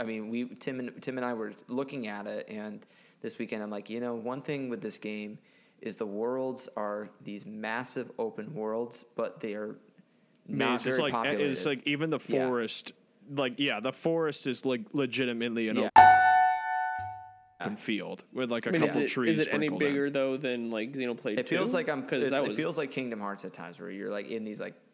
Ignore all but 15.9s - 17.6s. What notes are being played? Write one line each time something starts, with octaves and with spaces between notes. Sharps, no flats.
F#5 A5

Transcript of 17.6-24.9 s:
open field with like a I mean, couple is it, trees. is it any sprinkled in. bigger though than like Xenoblade? It feels like I'm. because It was feels like Kingdom Hearts at times, where you're like in these like